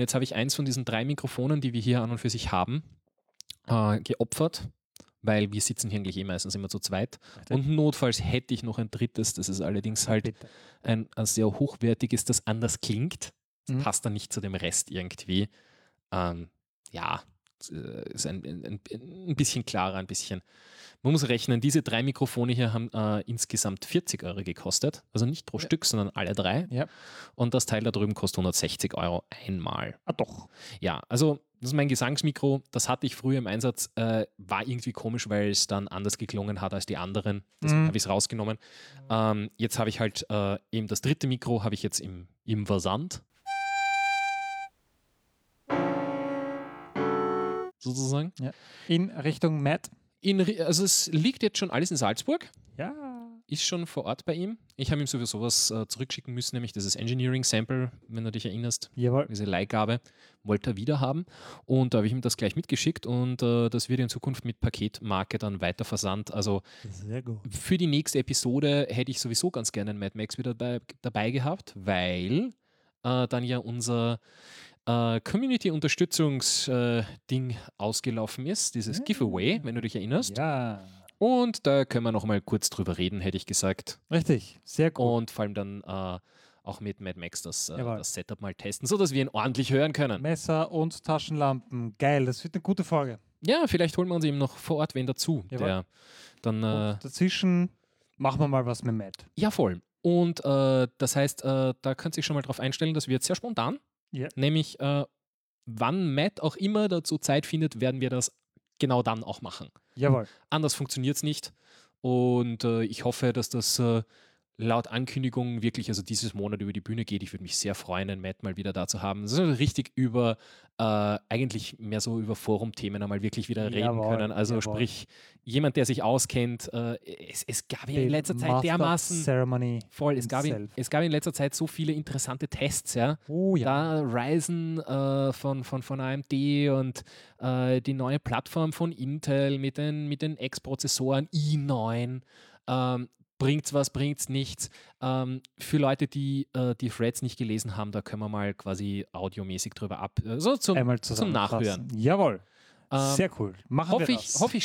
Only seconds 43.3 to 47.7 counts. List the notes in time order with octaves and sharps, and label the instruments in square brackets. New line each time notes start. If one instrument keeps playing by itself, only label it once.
[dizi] G5
[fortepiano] B1 D3 F3 [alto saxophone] C#4
[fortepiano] G2 C#3 [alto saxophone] F#4 [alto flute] A4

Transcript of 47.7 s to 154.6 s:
sozusagen. In Richtung Matt. In, also es liegt jetzt schon alles in Salzburg. Ja. Ist schon vor Ort bei ihm. Ich habe ihm sowieso was äh, zurückschicken müssen, nämlich dieses Engineering Sample, wenn du dich erinnerst Jawohl. diese Leihgabe wollte er wieder haben. Und da habe ich ihm das gleich mitgeschickt und äh, das wird in Zukunft mit Paketmarke dann weiter versandt. Also Sehr gut. für die nächste Episode hätte ich sowieso ganz gerne einen Mad Max wieder dabei, dabei gehabt, weil äh, dann ja unser äh, Community-Unterstützungs-Ding ausgelaufen ist, dieses. Giveaway, wenn du dich erinnerst. Ja. Und da können wir noch mal kurz drüber reden, hätte ich gesagt. Richtig. Sehr gut. Und vor allem dann äh, auch mit Mad Max das, äh, das Setup mal testen, sodass wir ihn ordentlich hören können. Messer und Taschenlampen. Geil. Das wird eine gute Folge. Ja, vielleicht holen wir uns eben noch vor Ort wen dazu, Jawohl. der dann, äh, dazwischen machen wir mal was mit Matt. ja voll. Und äh, das heißt, äh, da könnt ihr sich schon mal drauf einstellen, das wird sehr spontan. Ja. Nämlich, äh, wann Matt auch immer dazu Zeit findet, werden wir das genau dann auch machen. Jawohl. Anders funktioniert es nicht. Und äh, ich hoffe, dass das äh, laut Ankündigung wirklich, also dieses Monat über die Bühne geht. Ich würde mich sehr freuen, den Matt mal wieder da zu haben. So richtig über, äh, eigentlich mehr so über Forum-Themen einmal wirklich wieder reden Jawohl, können. Also jawohl. sprich, jemand, der sich auskennt. Äh, es, es gab ja in letzter Zeit Master dermaßen, Ceremony. voll, es gab, in, es gab in letzter Zeit so viele interessante Tests, ja. Oh ja. Da Ryzen äh, von, von, von AMD und äh, die neue Plattform von Intel mit den, mit den X-Prozessoren i9. Ähm, bringt's was, bringt's nichts. Ähm, für Leute, die äh, die Threads nicht gelesen haben, da können wir mal quasi audiomäßig drüber ab, äh, so zum, Einmal zum. Nachhören. Jawohl. Ähm, Sehr cool. Machen Hoffe wir ich, das. hoffe ich,